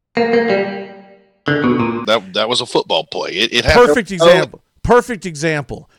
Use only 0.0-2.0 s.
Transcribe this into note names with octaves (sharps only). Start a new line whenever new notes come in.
A#3
A#3
G3
D3
B2
A#2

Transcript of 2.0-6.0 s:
That that was a football play. It, it happened. perfect example. Perfect example.